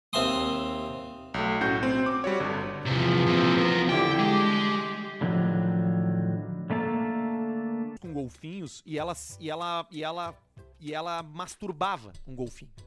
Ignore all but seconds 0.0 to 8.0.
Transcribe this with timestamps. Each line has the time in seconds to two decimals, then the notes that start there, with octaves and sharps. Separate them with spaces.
0.13 D#2 C4 E5 G#5 C6 D#6
1.34 B1 A3
1.61 A2 C#4 F#4 G6
1.83 C4
2.06 D6
2.24 G3 F#4 C#5
2.40 G1 D3
2.86 E2 C3 E3 F3
3.26 A#2 C4
3.58 B3 A#4
3.89 D3 E4 G4 G5
4.19 G#3 G4
5.21 A2 D3 D#3 F3 F#3
6.70 D3 A3 A#3 A4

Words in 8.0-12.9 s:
com golfinhos e ela e ela e ela e ela masturbava um golfinho.